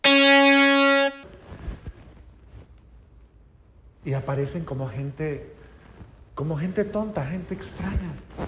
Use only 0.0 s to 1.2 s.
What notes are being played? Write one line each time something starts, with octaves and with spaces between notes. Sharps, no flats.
C#4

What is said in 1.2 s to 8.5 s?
Y aparecen como gente, como gente tonta, gente extraña.